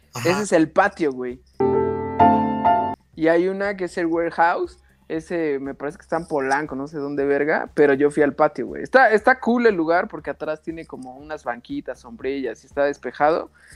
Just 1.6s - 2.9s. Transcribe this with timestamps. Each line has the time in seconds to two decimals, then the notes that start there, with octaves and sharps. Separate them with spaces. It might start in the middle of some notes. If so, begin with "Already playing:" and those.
Already playing: C3 A3 D4 G4 A4
1.73 A4
2.19 D3 A3 C4 F5 A5
2.65 F5 A5